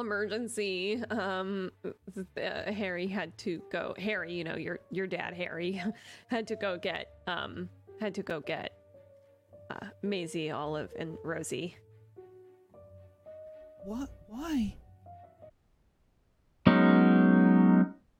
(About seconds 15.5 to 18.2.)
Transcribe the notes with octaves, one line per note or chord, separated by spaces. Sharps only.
F#3 G#3 B3 C#4 D#4